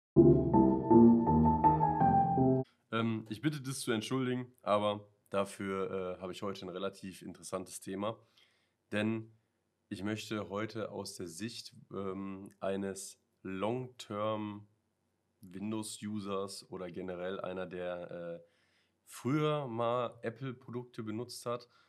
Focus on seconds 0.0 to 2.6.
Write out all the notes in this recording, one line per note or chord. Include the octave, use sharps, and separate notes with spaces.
D2 C3 F3
C2 A5
A#2 F3 A5
D#2 A5
A5
D#3 A5
G#5
F1 G5
C3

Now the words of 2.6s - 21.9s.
Ähm, ich bitte das zu entschuldigen, aber dafür äh, habe ich heute ein relativ interessantes Thema, denn ich möchte heute aus der Sicht ähm, eines Long-Term Windows-Users oder generell einer, der äh, früher mal Apple-Produkte benutzt hat,